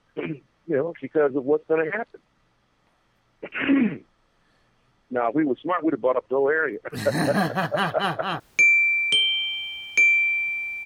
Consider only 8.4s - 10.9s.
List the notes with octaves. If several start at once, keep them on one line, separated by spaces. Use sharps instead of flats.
D7
G7
D7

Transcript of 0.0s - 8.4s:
you know, because of what's going to happen. now, if we were smart, we'd have bought up the whole area.